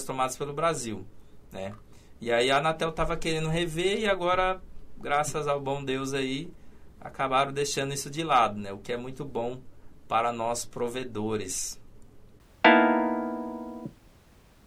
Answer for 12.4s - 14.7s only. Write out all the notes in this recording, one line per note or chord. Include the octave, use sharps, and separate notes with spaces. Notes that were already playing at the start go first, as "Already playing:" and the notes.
A#3 B3 D#4 E4 F5 A5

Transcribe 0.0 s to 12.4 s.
tomadas pelo Brasil, né? E aí a Anatel estava querendo rever e agora, graças ao bom Deus aí, acabaram deixando isso de lado, né? O que é muito bom para nós provedores.